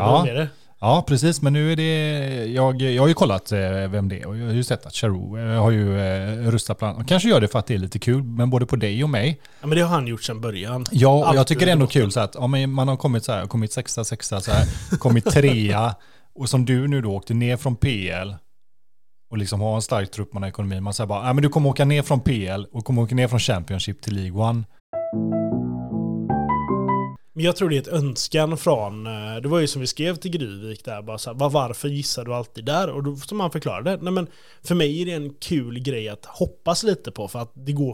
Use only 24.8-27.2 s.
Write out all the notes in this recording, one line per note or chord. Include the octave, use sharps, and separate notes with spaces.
E5
A2 E3
E5
B1
A2 E3
D2 G5
B5
C3 G3 C6
B5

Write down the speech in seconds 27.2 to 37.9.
Men jag tror det är ett önskan från, eh, det var ju som vi skrev till Gryvik där, bara så här, "Va- varför gissar du alltid där? Och då, som han förklarade, nej men för mig är det en kul grej att hoppas lite på för att det går